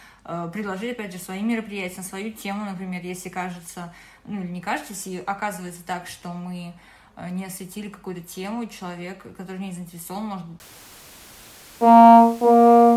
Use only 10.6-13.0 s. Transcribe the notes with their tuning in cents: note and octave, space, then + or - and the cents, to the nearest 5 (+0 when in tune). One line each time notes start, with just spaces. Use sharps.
A#3 -10
A#3 +15